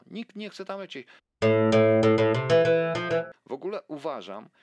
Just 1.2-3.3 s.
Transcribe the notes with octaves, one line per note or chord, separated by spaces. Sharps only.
A2
A2
A2
A2
C3
E3
E3
F3
E3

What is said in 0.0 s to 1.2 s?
Nikt nie chce tam lecieć.